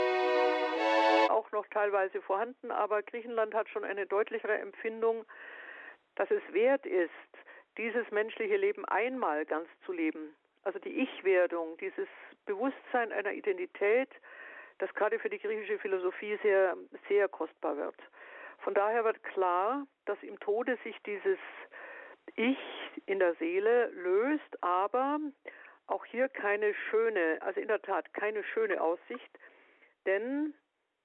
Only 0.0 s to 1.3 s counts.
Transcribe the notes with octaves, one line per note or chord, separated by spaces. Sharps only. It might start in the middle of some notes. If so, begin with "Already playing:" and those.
Already playing: D#4 F#4 B4
E4 A4 C#5 F#5 A5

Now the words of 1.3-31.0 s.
auch noch teilweise vorhanden, aber Griechenland hat schon eine deutlichere Empfindung, dass es wert ist, dieses menschliche Leben einmal ganz zu leben also die Ich-Werdung, dieses Bewusstsein einer Identität, das gerade für die griechische Philosophie sehr, sehr kostbar wird. Von daher wird klar, dass im Tode sich dieses Ich in der Seele löst, aber auch hier keine schöne, also in der Tat keine schöne Aussicht, denn